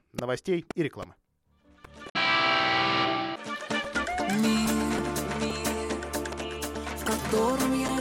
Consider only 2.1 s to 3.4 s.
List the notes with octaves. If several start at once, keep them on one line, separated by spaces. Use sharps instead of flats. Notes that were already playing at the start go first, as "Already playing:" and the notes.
E4 G4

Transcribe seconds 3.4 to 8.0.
Мир, мир, в котором я